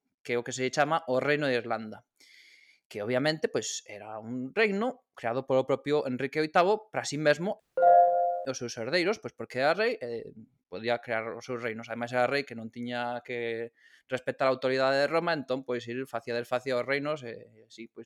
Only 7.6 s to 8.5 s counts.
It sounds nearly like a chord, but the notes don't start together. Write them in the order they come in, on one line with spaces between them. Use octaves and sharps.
C5 F5 D#5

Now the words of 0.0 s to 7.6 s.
que é o que se chama o Reino de Irlanda, que obviamente pois era un reino creado polo propio Enrique VIII para si sí mesmo